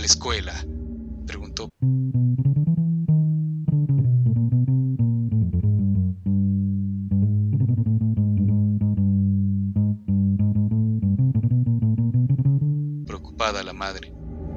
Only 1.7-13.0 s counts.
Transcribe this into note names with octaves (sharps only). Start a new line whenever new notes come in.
C3
B2
C3
C#3
D3
E3
E3
D#3
D#3
D3
C#3
A#2
B2
A2
A#2
B2
C3
A#2
A2
F2
F2
G#2
G2
F#2
G2
G2
G#2
C#3
C3
B2
A#2
A2
A2
G#2
G2
G#2
G#2
G2
G#2
G2
G#2
G#2
A2
G2
C3
A2
A#2
B2
A#2
A2
A#2
B2
C#3
C3
C#3
D3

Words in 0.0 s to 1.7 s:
la escuela? preguntó